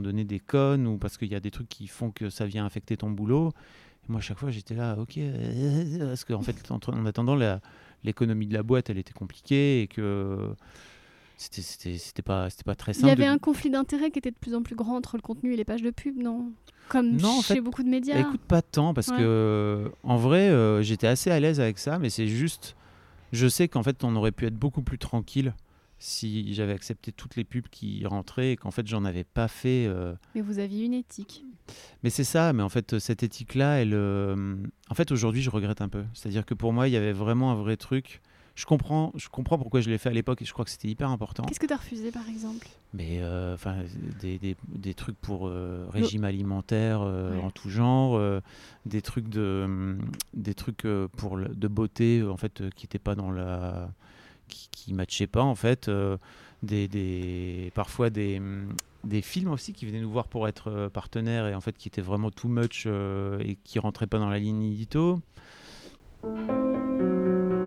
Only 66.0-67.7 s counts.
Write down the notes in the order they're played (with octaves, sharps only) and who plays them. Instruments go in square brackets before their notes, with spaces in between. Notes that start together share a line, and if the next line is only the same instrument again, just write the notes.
[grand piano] A3
C4
C4
F#3
F#3
F#3